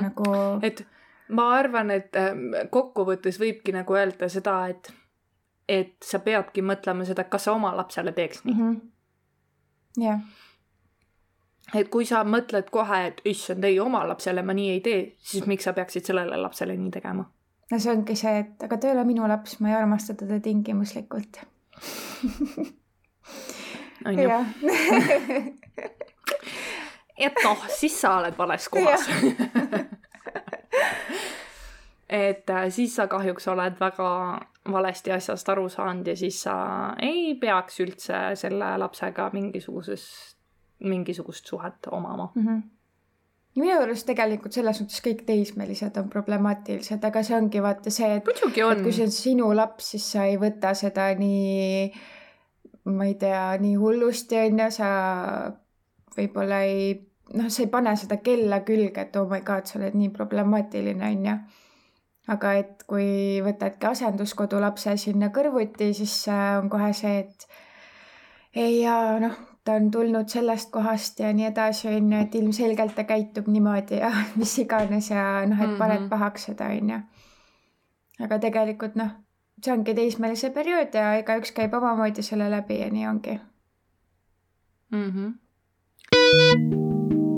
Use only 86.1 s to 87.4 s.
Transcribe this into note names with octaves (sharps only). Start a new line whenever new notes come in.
D#4 B4
D#3
A#3
G4
G#3
D#4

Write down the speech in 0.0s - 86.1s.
nagu. et ma arvan, et ähm, kokkuvõttes võibki nagu öelda seda, et, et sa peadki mõtlema seda, kas sa oma lapsele teeks nii mm. -hmm. jah. et kui sa mõtled kohe, et issand ei, oma lapsele ma nii ei tee, siis miks sa peaksid sellele lapsele nii tegema? no see ongi see, et aga ta ei ole minu laps, ma ei armasta teda tingimuslikult on ju? et noh, siis sa oled vales kohas et äh, siis sa kahjuks oled väga valesti asjast aru saanud ja siis sa ei peaks üldse selle lapsega mingisuguses, mingisugust suhet omama mm. -hmm minu arust tegelikult selles mõttes kõik teismelised on problemaatilised, aga see ongi vaata see, et, kui see on sinu laps, siis sa ei võta seda nii, ma ei tea, nii hullusti, on ju, sa võib-olla ei noh, sa ei pane seda kella külge, et oh my god, sa oled nii problemaatiline, on ju. Aga et kui võtadki asenduskodu lapse sinna kõrvuti, siis on kohe see, et ei ja noh, ta on tulnud sellest kohast ja nii edasi, on ju, et ilmselgelt ta käitub niimoodi ja mis iganes ja noh, et paned mhm. pahaks seda, on ju. aga tegelikult noh, see ongi teismelise periood ja igaüks käib omamoodi selle läbi ja nii ongi mm. -hmm